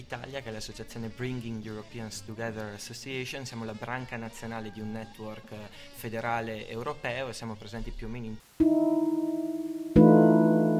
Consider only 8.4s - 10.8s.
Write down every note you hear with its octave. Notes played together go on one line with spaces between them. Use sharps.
D#4 E4
E3 A3 D4 D#4 F4 B4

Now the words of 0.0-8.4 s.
Italia, che è l'associazione Bringing Europeans Together Association, siamo la branca nazionale di un network federale europeo e siamo presenti più o meno in